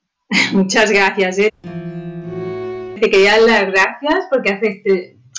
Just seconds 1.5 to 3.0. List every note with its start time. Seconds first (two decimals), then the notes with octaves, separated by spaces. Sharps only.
1.64 E3 F3
2.25 A2 F#4